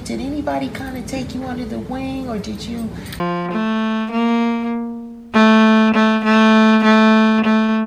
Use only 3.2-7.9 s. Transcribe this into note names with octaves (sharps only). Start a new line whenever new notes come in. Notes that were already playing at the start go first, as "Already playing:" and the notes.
Already playing: F3
A3
A#3
A3
A3
A3
A3
A3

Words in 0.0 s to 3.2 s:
Did anybody kind of take you under the wing, or did you?